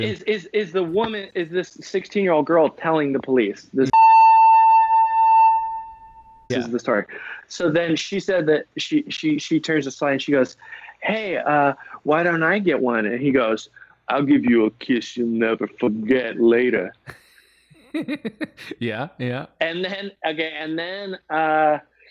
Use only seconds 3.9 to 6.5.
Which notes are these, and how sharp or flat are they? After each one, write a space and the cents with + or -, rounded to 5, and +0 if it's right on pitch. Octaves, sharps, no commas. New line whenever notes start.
A5 +30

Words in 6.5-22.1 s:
Yeah. is the story so then she said that she she she turns Sly and she goes hey uh why don't i get one and he goes i'll give you a kiss you'll never forget later yeah, yeah. and then okay and then uh